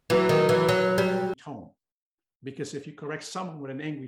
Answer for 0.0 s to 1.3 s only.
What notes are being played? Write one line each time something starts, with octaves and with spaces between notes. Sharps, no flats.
E3 F#3
D#3
E3
F#3
G3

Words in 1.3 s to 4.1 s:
tone. Because if you correct someone with an angry